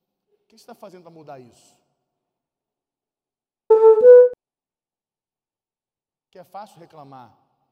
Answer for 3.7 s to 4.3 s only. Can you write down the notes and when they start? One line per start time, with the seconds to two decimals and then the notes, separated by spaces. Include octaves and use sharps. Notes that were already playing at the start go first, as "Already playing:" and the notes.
Already playing: A4
4.02 B4